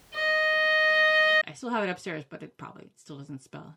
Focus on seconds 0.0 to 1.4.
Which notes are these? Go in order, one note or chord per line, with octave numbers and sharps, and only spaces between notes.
D#5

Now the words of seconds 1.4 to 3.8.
I still have it upstairs, but it probably still doesn't spell.